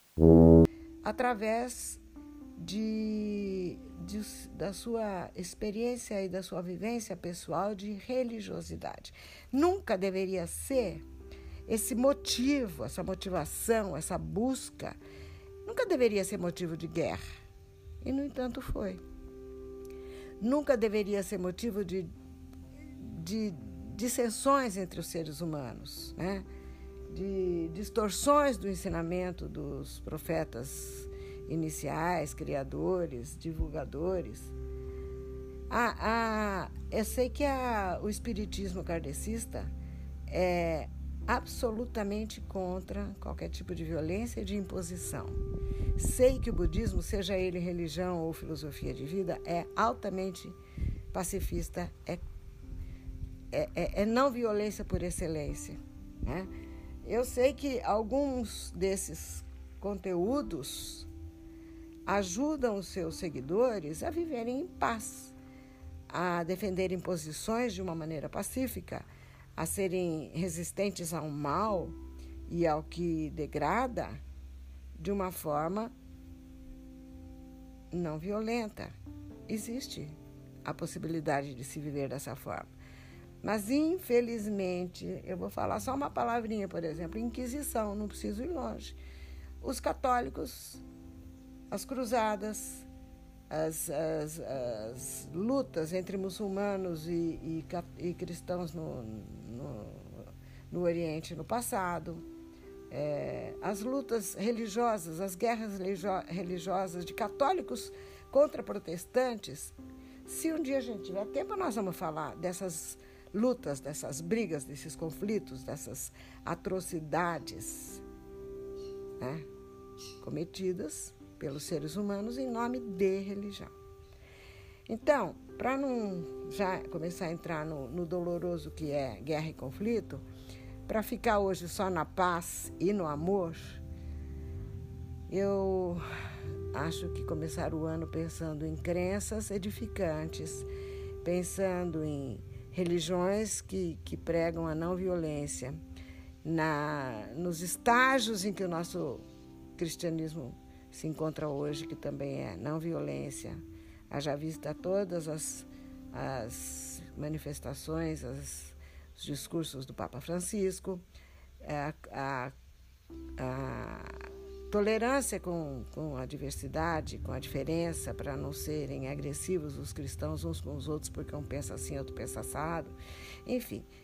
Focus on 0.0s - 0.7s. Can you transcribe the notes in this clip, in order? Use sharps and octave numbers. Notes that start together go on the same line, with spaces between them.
E2